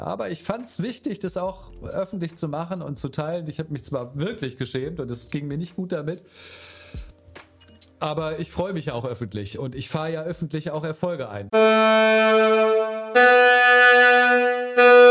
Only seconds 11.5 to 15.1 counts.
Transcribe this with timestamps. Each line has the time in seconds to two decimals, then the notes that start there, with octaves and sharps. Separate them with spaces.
11.54 A3
13.16 B3
14.78 B3